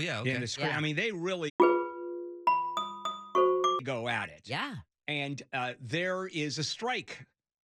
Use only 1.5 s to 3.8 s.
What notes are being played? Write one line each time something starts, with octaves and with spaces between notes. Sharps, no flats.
F4 G#4 B4
B5
D#6
D#6
F#4 A4 C5 C#6
D6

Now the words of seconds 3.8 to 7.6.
go at it. Yeah, and uh, there is a strike